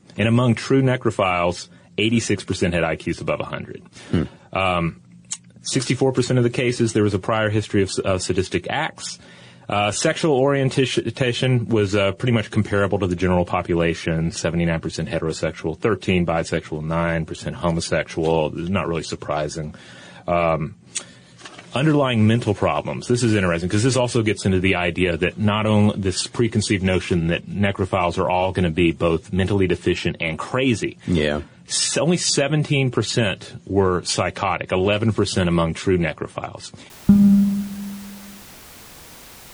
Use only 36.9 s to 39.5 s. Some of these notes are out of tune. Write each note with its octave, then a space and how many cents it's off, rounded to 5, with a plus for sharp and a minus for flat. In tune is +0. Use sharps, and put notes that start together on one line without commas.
G3 +40